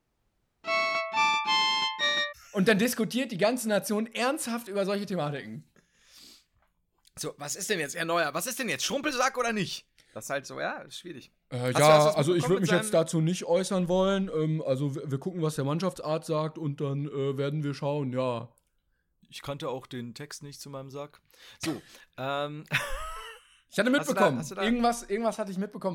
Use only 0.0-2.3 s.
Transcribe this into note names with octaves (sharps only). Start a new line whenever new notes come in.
E5 C#6
A5 D6
A5 C6
D5 A#6